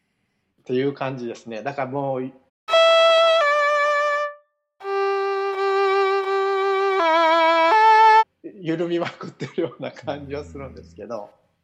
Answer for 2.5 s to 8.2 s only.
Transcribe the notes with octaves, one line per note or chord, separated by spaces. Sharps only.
E5
D5
G4
G4
G4
E4
A4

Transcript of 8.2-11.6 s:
緩みまくってるような感じはするんですけど。